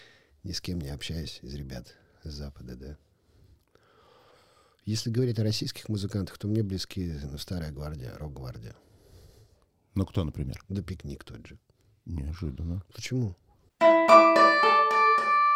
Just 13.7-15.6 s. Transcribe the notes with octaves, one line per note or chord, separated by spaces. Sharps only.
E4
E4 D6
D5
A4
D5
D5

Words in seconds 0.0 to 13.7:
Ни с кем не общаюсь из ребят с Запада, да. Если говорить о российских музыкантах, то мне близки ну, старая гвардия, рок-гвардия. Ну, кто, например? Да пикник тот же. Неожиданно. Почему?